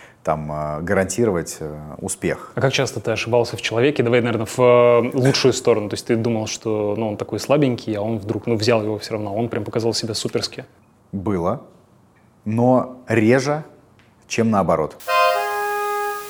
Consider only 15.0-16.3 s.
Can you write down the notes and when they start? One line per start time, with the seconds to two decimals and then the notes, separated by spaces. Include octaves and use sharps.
15.08 C5 D#5 F5 C6
15.35 G#4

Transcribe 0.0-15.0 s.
там э, гарантировать э, успех. А как часто ты ошибался в человеке? Давай, наверное, в э, лучшую сторону. То есть ты думал, что ну, он такой слабенький, а он вдруг ну, взял его все равно. а Он прям показал себя суперски. Было, но реже, чем наоборот.